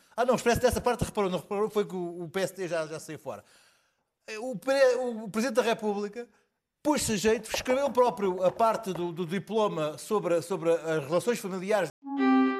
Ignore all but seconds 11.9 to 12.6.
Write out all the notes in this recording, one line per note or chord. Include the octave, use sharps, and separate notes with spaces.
C#4
C4 G4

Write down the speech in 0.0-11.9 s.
Ah, não, o Expresso dessa parte reparou, não reparou, foi que o, o PSD já, já saiu fora. O, pre- o Presidente da República pôs-se a jeito, escreveu próprio a parte do, do diploma sobre, sobre as relações familiares